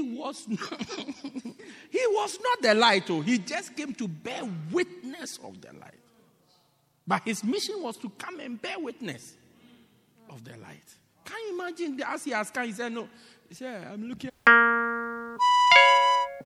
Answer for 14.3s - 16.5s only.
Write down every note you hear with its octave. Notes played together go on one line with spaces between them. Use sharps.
A#3
B5
C#5 F5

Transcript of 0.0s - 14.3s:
was not, he was not the light, oh. he just came to bear witness of the light. But his mission was to come and bear witness of the light. Can you imagine as he asked, he said, No. He said, I'm looking